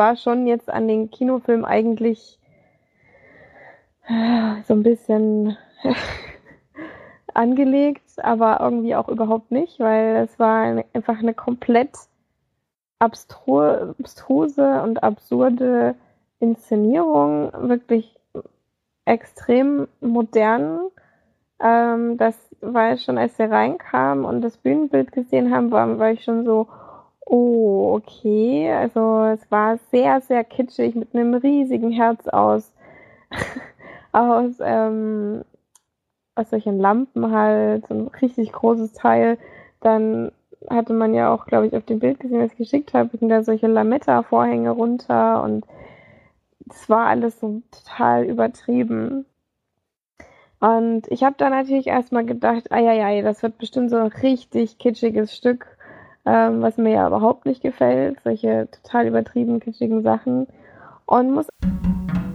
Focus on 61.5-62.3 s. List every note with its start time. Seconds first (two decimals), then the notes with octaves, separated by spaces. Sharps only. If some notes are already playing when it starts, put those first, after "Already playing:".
61.62 F#3
61.84 F#3
62.08 D#3
62.15 E3